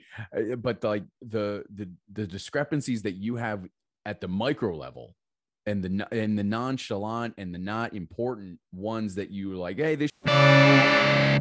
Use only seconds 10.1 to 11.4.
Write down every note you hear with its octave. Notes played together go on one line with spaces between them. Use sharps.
C#2 C#3 E3 D4 D5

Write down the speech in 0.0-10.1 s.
But like the the the discrepancies that you have at the micro level and the and the nonchalant and the not important ones that you like hey this